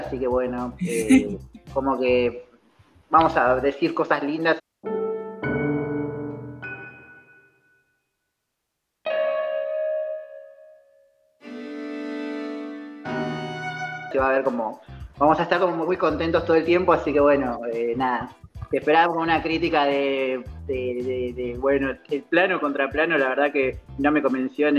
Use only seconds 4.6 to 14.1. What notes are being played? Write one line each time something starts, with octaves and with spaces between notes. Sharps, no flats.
G3 A3 A4
E1 D3 A3 F#6 C#7
F#6 D#7
C#5 D#5
A3 B3 D4
D#2 B2 D#4 F#5